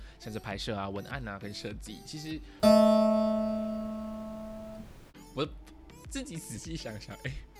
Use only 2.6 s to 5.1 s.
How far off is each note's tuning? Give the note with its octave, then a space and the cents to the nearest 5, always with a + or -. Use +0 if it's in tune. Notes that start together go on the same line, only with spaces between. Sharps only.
A3 -15 D#5 +0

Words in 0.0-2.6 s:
像是拍摄啊、文案啊跟设计。其实